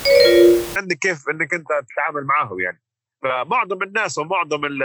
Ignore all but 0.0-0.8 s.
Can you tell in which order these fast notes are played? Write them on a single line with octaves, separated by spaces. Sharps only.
C#5 B4 D5 A#4 F4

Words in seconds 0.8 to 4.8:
عندك كيف إنك أنت تتعامل معه يعني. فمعظم الناس ومعظم